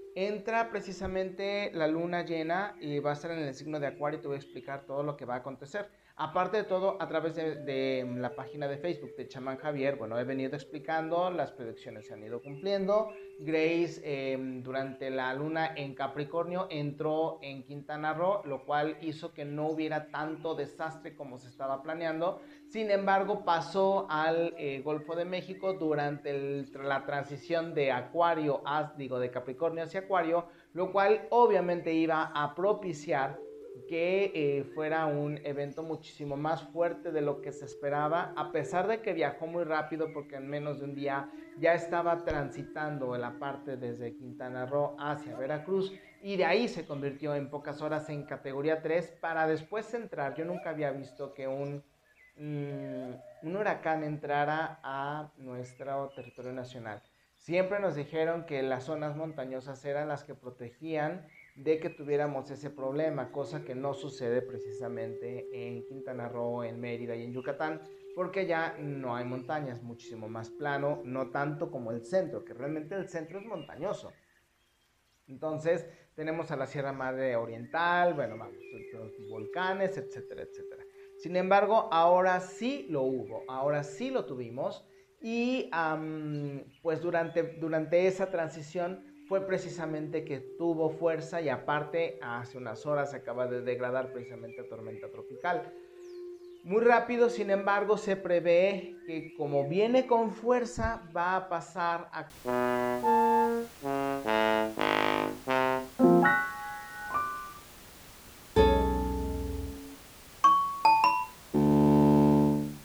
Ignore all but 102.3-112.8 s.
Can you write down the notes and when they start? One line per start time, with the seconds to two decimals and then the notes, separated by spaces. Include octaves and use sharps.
102.46 B2
103.03 A#3 A5
103.84 C#3
104.25 A2
104.76 G#1
105.47 C3
105.99 F3 A#3 C4
106.22 G#5 C#6 E6 F#6 A#6 B6
107.10 C6 D6
108.56 B1 E2 G#3 C#4 G#4 A4
110.44 C#6
110.85 A5
111.04 B5
111.54 D2